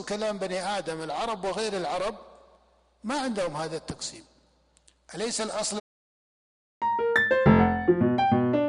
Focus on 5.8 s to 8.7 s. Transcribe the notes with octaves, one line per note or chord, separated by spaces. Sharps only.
A#5
A#4
A6
C5
F1
F#5
F3
B2
G5
B2
D4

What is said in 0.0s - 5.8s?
كلام بني آدم العرب وغير العرب ما عندهم هذا التقسيم. أليس الأصل